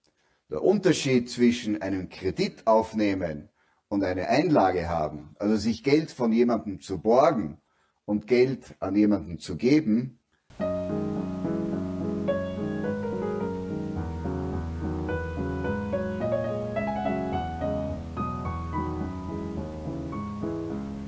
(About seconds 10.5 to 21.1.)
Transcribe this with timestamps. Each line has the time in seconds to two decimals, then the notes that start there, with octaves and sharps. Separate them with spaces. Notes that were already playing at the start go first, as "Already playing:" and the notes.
10.60 F#2 D#5
10.89 D#3 G#3
11.17 F#2
11.44 E3 G#3
11.73 F#2
12.00 E3 G#3
12.28 F#2 C#5
12.57 D#3 G#3
12.84 G#2 B4
13.03 A#4
13.12 F#3
13.22 G#4
13.40 F#2 A#4
13.69 D#3 G#3
13.96 E2
14.24 C#3 F#3
14.52 E2
14.81 D#3 F#3
15.08 E2 B4
15.37 C#3 F#3
15.64 G#2 B4
15.92 F#3 C#5
16.20 A#2 D#5
16.32 C#5
16.44 G#3 D#5
16.76 C#2 E5
16.87 G#5
16.96 F#5
17.04 C#3 F#3 E5
17.32 E2 F#5
17.61 C#3 G#3 D#5
17.89 E2
18.17 B2 F#3 D#6
18.45 E2 C#6
18.73 D#3 F#3 B5
19.01 F#2
19.28 E3 G#3
19.57 D#2
19.85 C#3 E3
20.12 G#2 C#6
20.41 E3 G#3
20.69 C#2